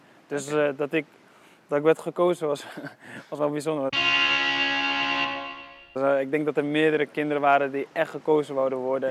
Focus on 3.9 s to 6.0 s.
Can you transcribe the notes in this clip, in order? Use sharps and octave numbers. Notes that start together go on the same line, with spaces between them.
C#4 F4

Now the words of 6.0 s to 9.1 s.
Was, eh, ik denk dat er meerdere kinderen waren die echt gekozen wouden worden.